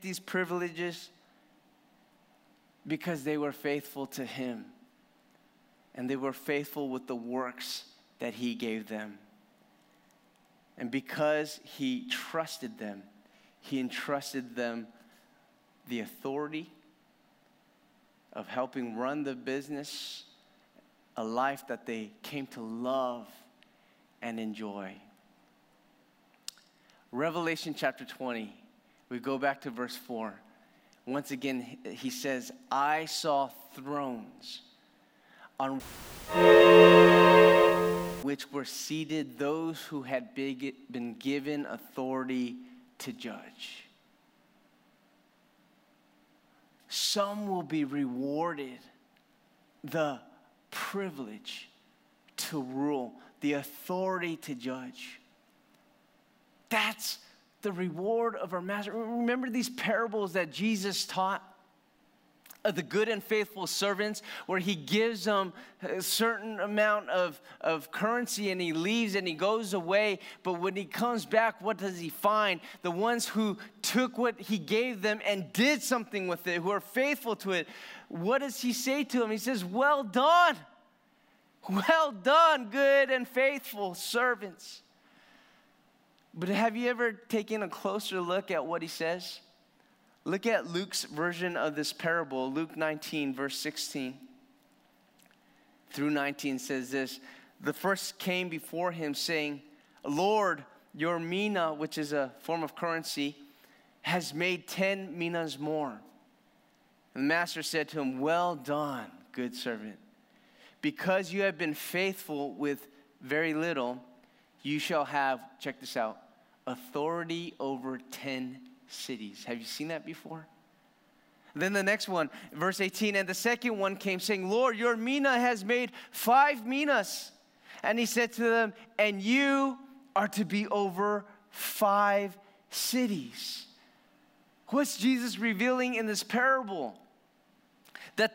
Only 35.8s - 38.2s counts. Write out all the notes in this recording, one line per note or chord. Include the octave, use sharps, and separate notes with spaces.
F3 A4 C5 C#5 D#5 A#5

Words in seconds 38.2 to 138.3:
which were seated those who had been given authority to judge. Some will be rewarded the privilege to rule, the authority to judge. That's the reward of our master. Remember these parables that Jesus taught? The good and faithful servants where he gives them a certain amount of, of currency and he leaves and he goes away. But when he comes back what does he find? The ones who took what he gave them and did something with it who are faithful to it. What does he say to them he says well done. Well done good and faithful servants. But have you ever taken a closer look at what he says Look at Luke's version of this parable, Luke 19, verse 16 through 19 says this The first came before him, saying, Lord, your mina, which is a form of currency, has made 10 minas more. And the master said to him, Well done, good servant. Because you have been faithful with very little, you shall have, check this out, authority over 10 cities. Have you seen that before? Then the next one, verse 18, and the second one came saying, Lord, your mina has made five minas. And he said to them, and you are to be over five cities. What's Jesus revealing in this parable? That